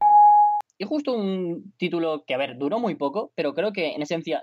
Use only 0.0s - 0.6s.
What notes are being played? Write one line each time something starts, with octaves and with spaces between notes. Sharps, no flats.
G#5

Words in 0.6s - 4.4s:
Y justo un título que, a ver, duró muy poco, pero creo que en esencia